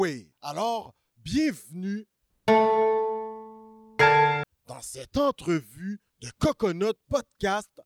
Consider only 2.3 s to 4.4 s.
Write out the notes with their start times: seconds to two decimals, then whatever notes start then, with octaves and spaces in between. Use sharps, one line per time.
2.48 A3
3.99 D3 A#4 A5 G#6 C7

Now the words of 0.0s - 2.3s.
Alors, bienvenue